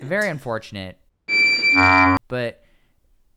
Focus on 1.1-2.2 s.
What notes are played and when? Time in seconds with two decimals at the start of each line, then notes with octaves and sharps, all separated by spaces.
1.30 D7
1.74 F#2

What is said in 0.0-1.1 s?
very unfortunate.